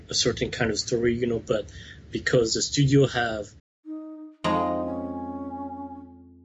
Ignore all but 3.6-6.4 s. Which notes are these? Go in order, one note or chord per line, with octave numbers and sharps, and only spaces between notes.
D#4
F2 G#3 D#4 A#5
C#4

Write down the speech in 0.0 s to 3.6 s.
a certain kind of story, you know, but because the studio have